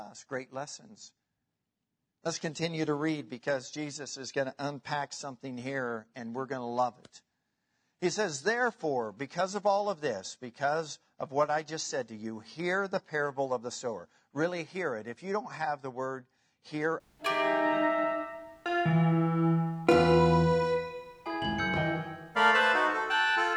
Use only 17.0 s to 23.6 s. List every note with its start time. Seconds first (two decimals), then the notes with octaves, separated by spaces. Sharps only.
17.24 D#4 G4 G#4 E5 A#5
18.66 F4
18.85 E3
19.89 E2 F4 B4
21.26 E4 G#4 G#5 B5 G#6
21.42 G#1 C#2 G#6 F#7
21.58 F#2 E6 G6 C#7
21.75 D#3 E3 E4 D#5 G5
22.36 A3 A#4 D5 F5 B5
22.54 B4 C5 E5 A5 B5
22.74 D#4 F#4
22.93 A4
23.10 G5 A5 F#6
23.37 F4 A4